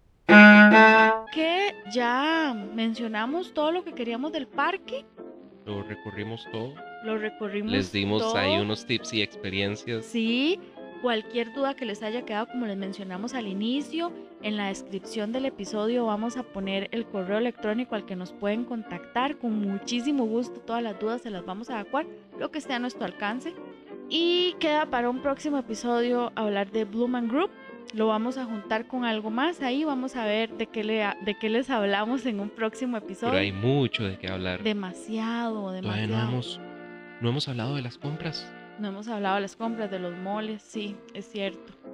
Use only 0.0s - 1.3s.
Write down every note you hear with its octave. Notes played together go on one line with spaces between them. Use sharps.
G#3
A3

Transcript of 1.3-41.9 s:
que ya mencionamos todo lo que queríamos del parque. Lo recorrimos todo. Lo recorrimos. Les dimos todo. ahí unos tips y experiencias. Sí, cualquier duda que les haya quedado, como les mencionamos al inicio, en la descripción del episodio vamos a poner el correo electrónico al que nos pueden contactar. Con muchísimo gusto, todas las dudas se las vamos a evacuar, lo que esté a nuestro alcance. Y queda para un próximo episodio hablar de Blumen Group. Lo vamos a juntar con algo más ahí. Vamos a ver de qué, le, de qué les hablamos en un próximo episodio. Pero hay mucho de qué hablar. Demasiado, Todavía demasiado. no hemos, no hemos hablado de las compras. No hemos hablado de las compras, de los moles, sí, es cierto.